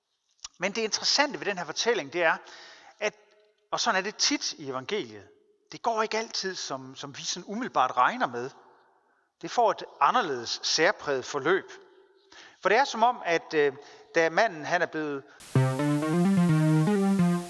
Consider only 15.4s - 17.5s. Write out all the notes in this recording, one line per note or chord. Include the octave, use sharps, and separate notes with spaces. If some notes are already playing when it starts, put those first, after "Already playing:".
C3
D3
D#3
F3
G3
F3
D#3
G#3
G3
F3